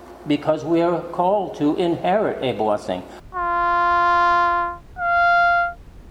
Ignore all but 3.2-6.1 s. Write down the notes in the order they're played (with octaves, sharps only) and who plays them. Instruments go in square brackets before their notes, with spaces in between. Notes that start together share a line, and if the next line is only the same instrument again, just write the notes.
[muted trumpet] F4
F5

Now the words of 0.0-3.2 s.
because we are called to inherit a blessing.